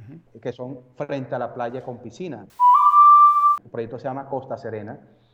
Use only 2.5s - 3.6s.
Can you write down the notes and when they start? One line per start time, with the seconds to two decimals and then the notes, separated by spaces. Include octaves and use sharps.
2.59 B5
2.74 D6
2.89 D6